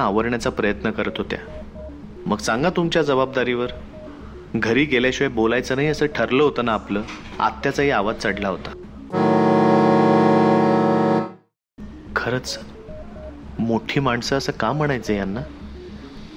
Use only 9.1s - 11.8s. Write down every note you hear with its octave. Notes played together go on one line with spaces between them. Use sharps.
A2 D#3 F#3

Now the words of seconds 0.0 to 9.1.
आवरण्याचा प्रयत्न करत होत्या. मग सांगा तुमच्या जबाबदारीवर. घरी गेल्याशिवाय बोलायचं नाही असं ठरलं होतं ना आपलं? आत्याचाही आवाज चढला होता.